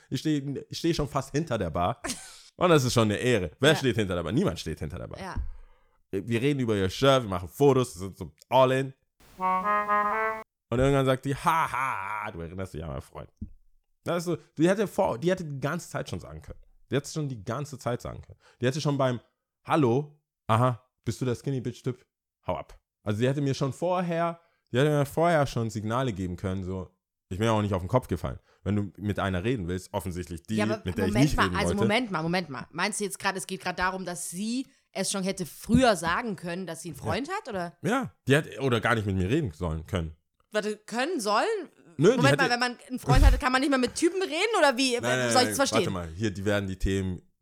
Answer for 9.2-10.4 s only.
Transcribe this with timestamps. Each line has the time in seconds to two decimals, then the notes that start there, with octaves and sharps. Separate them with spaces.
9.41 F#3
9.64 G#3
9.88 G#3
10.04 G#3
10.12 A3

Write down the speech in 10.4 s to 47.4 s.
Und irgendwann sagt die, haha, du erinnerst dich an meinen Freund. Das ist so, die hätte vor, die hätte die ganze Zeit schon sagen können. Die hätte schon die ganze Zeit sagen können. Die hätte schon beim Hallo, aha, bist du der Skinny Bitch Typ? Hau ab. Also die hätte mir schon vorher, die hätte mir vorher schon Signale geben können, so, ich bin ja auch nicht auf den Kopf gefallen. Wenn du mit einer reden willst, offensichtlich die, ja, mit der ich Moment nicht mal, reden also wollte. Moment mal, Moment mal. Meinst du jetzt gerade, es geht gerade darum, dass sie es schon hätte früher sagen können, dass sie einen Freund hat? Oder? Ja, die hätte, oder gar nicht mit mir reden sollen können. Warte, können, sollen? Nö, Moment mal, wenn man einen Freund hatte, kann man nicht mehr mit Typen reden? Oder wie? Soll ich das verstehen? Warte mal, hier, die werden die Themen